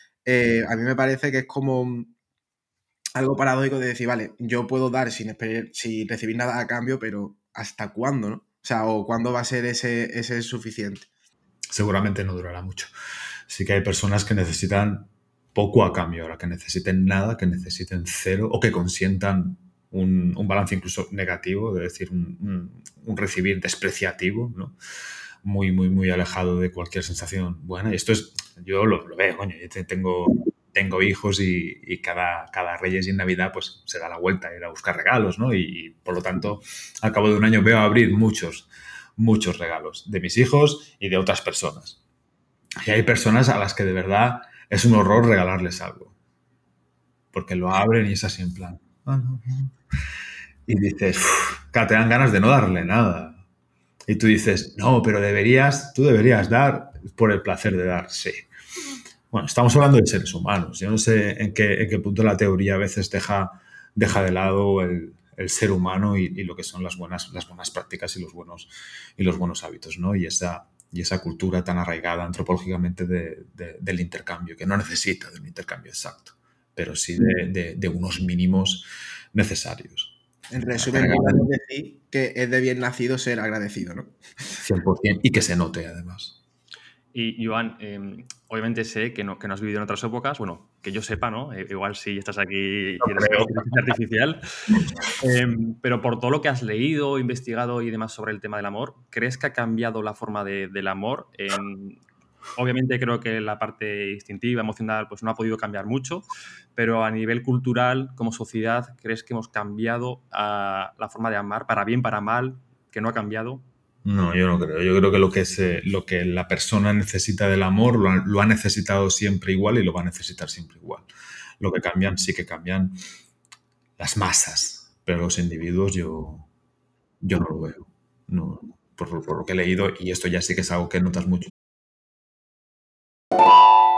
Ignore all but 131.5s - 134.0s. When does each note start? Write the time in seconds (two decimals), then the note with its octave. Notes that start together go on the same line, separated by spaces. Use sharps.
133.31 F#5
133.39 A5
133.46 B5